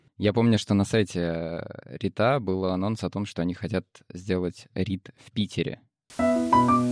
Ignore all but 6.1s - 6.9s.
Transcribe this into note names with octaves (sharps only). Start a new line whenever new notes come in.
B3 E5
E4
B2 B5
B2 D6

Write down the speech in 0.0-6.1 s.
Я помню, что на сайте э, Рита был анонс о том, что они хотят сделать Рит в Питере